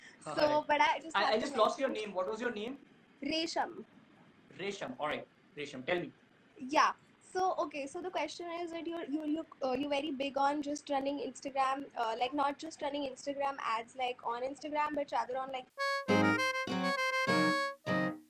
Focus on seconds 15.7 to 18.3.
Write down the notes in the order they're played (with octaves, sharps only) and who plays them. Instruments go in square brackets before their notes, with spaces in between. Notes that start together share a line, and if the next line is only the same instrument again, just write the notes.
[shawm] C#5
[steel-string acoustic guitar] G#2 F#3 C4 D#4 G#4 [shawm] C5
[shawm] A#4
C5
C5
[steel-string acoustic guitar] F#3 C4 F#4
[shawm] C#5
C5
C5
[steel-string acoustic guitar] F2 C#3 F#3 A#3 D#4 [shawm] C#5
[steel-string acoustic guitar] D#2 C#3 F#3 C4 [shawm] D#5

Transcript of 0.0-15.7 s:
so but I just I, I just lost your name. What was your name? Resham. Resham. All right. Resham, tell me. Yeah. So okay. So the question is that you're you you uh, you're very big on just running Instagram, uh, like not just running Instagram ads like on Instagram, but rather on like